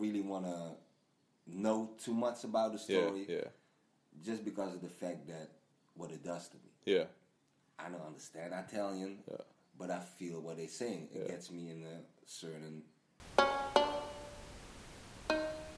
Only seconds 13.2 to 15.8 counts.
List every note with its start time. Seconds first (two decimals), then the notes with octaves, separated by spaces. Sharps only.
13.38 C#4
13.76 D4
15.30 D#4